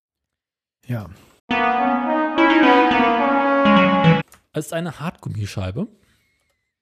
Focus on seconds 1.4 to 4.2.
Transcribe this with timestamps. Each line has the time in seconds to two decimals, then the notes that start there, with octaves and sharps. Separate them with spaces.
1.50 A#3 B3
1.78 C#4
2.07 D#4
2.35 C#4 E4
2.50 D#4
2.63 B3 C#4
2.91 A#3 B3
3.20 C#4
3.65 G#3
3.76 F#3
4.04 E3